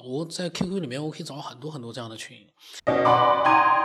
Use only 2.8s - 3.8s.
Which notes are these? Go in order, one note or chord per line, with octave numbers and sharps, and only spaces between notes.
B2 C#4 D#5
D5 F#5 G#5 B5 C6 D6
G5 A#5 C6 D#6 G#6 D#7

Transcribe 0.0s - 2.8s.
我在 QQ 里面，我可以找很多很多这样的群，